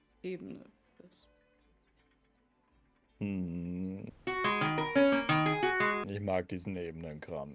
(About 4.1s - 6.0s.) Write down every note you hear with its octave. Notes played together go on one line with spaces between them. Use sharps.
F#4
G#3
D#3
A#4
C#4
A#3
D#3
G#4
F#4
G#3